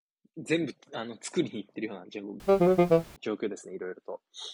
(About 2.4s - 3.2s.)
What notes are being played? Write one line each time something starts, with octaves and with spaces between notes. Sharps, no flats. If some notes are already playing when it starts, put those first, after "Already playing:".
G3
F3
F#3
F3
E3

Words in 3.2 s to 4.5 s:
況ですねいろいろと。